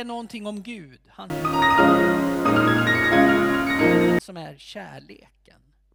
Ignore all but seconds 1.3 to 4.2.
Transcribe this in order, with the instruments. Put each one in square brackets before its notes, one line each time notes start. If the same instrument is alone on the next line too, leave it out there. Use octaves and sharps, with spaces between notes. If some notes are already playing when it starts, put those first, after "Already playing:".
Already playing: [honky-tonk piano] D#3 C#4 F4
[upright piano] D#6
A#5
A#6
D#6
[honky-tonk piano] F3 G#3 C#4 F4 [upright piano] F6
[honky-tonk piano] A#2 G#3 D#4 [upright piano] D#6
[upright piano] F6
G#6
F6
A#6
C#7
A#6
[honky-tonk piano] C#3 G#3 F4 [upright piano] G#6
[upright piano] F6
F6
C#7
A#6
[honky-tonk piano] F3 A#3 D#4 [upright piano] C#7
[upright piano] A#6
A#6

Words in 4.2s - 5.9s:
som är kärleken.